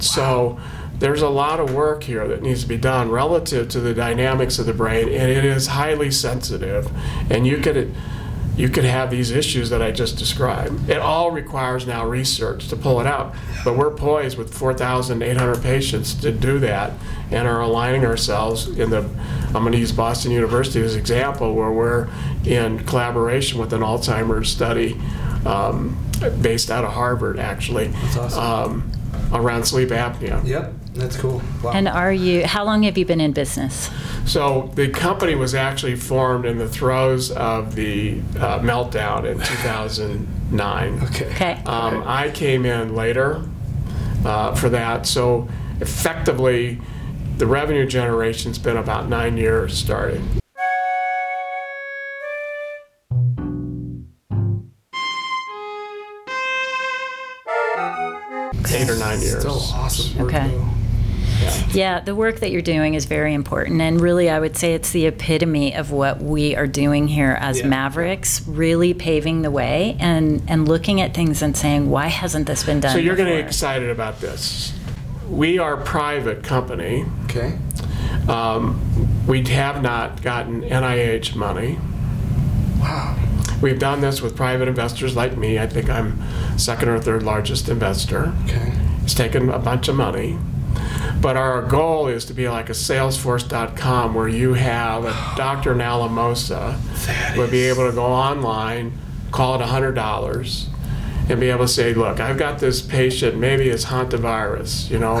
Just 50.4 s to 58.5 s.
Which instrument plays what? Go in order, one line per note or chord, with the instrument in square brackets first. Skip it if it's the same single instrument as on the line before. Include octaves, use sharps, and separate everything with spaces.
[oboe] C#5 [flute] F#5
[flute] D5
[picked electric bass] B2
E1 B1 B2 D4
G#1 G#2 C3 F3
[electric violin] C6
G#4
C5
[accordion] A4 A#4 D5 E5 F5 A5
F3 G4 F#5 D#6 E6
E2 F#5 D#6
G#4
C4 G#4